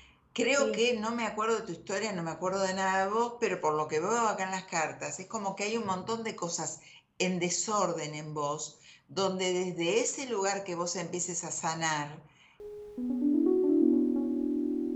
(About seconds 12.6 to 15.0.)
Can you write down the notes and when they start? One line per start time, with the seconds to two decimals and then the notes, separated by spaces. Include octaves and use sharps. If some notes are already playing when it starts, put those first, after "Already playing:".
Already playing: G#4
12.98 B3
13.09 C#4
13.21 D4
13.34 E4
13.46 F#4
13.63 D4
13.69 E4
13.82 B3
13.93 C#4
14.16 C#4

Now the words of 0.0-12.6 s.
Creo que no me acuerdo de tu historia, no me acuerdo de nada de vos, pero por lo que veo acá en las cartas, es como que hay un montón de cosas en desorden en vos donde desde ese lugar que vos empieces a sanar,